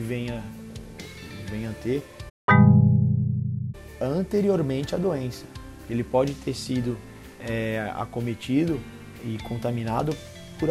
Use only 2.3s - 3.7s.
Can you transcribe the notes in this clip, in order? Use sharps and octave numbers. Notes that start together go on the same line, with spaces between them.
G2 B2 D#3 G3 G#3